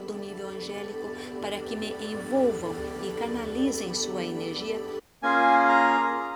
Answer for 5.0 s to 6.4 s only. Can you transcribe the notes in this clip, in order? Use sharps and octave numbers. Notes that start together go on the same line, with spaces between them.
A#3 C#4 F4 G#4 G#5
A#5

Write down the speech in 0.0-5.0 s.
do nível angélico para que me envolvam e canalizem sua energia